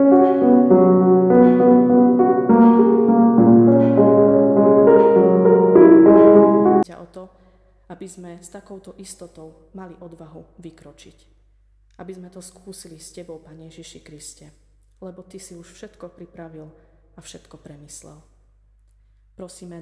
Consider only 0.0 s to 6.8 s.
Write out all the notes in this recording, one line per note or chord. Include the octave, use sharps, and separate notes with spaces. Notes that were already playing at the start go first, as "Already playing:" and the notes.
Already playing: C#4
F#4
B3
F#3
F#4
B3
B3
B3
F#4
A#3
G#4
A#3
A#2
C#4
G#3
C#4
G#3
A#4
F#3
A#4
E4
G#3
G#3
F#4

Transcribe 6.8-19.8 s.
ťa o to, aby sme s takouto istotou mali odvahu vykročiť. Aby sme to skúsili s Tebou, Pane Ježiši Kriste, lebo Ty si už všetko pripravil a všetko premyslel. Prosíme,